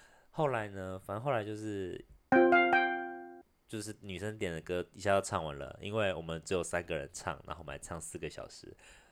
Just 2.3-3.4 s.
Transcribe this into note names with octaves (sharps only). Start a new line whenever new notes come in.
C4 F4 G5
F5
G5